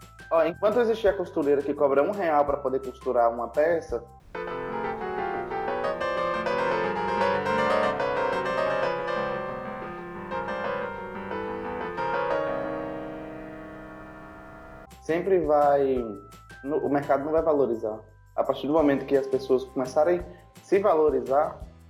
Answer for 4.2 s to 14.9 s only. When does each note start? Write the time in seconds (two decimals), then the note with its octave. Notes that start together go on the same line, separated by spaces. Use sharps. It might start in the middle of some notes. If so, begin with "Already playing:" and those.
4.35 F3 A4 B4
4.47 A4 B4
4.51 C3
4.68 D2 G#4 A#4
4.84 F#2 G4 A4
5.01 F#3 F#4 G#4
5.18 F#3 F4 G4
5.34 B2 F4 G4
5.50 E2 G4 A4
5.68 E2 B4 C#5
5.84 F3 C#5 D#5
6.00 F3 C5 D5
6.17 F3 C5 D5
6.34 D2 C5 D5
6.46 B4 C#5
6.51 C3
6.58 A#4 C5
6.66 F3 A4 B4
6.84 G2 G#4 A#4
6.95 G#4 A#4
7.00 F#3
7.08 A#4 C5
7.17 G2 B4 C#5
7.34 D3
7.45 A#4 C5
7.50 D2
7.58 C5 D5
7.66 D3 C#5 D#5
7.83 C2 C5 D5
7.99 C2 B4 C#5
8.16 C3 A#4 C5
8.32 F#3 A#4 C5
8.45 C5 D5
8.50 F#3
8.57 C#5 D#5
8.66 C#3 C5 D5
8.82 F3 B4 C#5
8.99 F3
9.07 C5 D5
9.16 C#2
9.32 F#3
9.49 B2
9.65 C#2
9.82 F3
9.99 F3
10.15 G2
10.31 C#3 A#4 C5
10.48 C#2 C5 D5
10.64 C#3 B4 C#5
10.81 G2 A#4 C5
10.98 F#3
11.15 G2
11.31 E3 A4 B4
11.48 E2
11.65 E2
11.81 F3 A4 B4
11.97 C#3 A#4 C5
12.13 C#3 B4 C#5
12.30 D#3 C#5 D#5
12.47 C2
12.64 D#3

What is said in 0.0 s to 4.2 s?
Ó, enquanto existir a costureira que cobra um real para poder costurar uma peça,